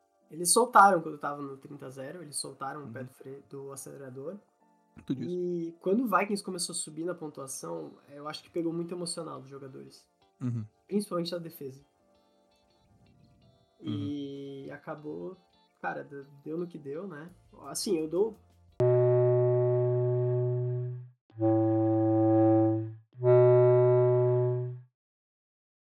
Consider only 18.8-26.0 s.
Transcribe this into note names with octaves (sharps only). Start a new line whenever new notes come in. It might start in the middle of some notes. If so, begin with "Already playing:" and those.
Already playing: B2
A2
B2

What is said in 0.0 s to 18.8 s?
Eles soltaram quando tava no 30-0, eles soltaram uhum. o pé do, freio, do acelerador. Tudo e isso. quando o Vikings começou a subir na pontuação, eu acho que pegou muito emocional dos jogadores. Uhum. Principalmente da defesa. Uhum. E acabou. Cara, deu no que deu, né? Assim, eu dou.